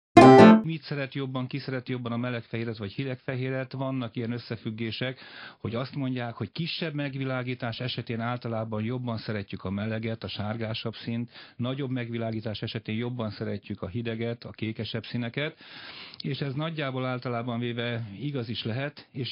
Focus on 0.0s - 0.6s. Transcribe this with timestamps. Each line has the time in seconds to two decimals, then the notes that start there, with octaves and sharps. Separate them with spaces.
0.17 F4
0.21 C3 G4
0.38 F3 A3 D4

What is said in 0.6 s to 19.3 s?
mit szeret jobban, ki szereti jobban a melegfehéret vagy hidegfehéret. Vannak ilyen összefüggések, hogy azt mondják, hogy kisebb megvilágítás esetén általában jobban szeretjük a meleget, a sárgásabb színt, nagyobb megvilágítás esetén jobban szeretjük a hideget, a kékesebb színeket, és ez nagyjából általában véve igaz is lehet, és